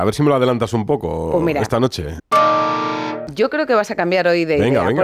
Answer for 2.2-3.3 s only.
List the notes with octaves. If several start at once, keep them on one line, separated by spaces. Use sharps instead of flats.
A#2 D#3 D#4 A4 D6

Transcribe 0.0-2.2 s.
A ver si me lo adelantas un poco Pues mira, esta noche.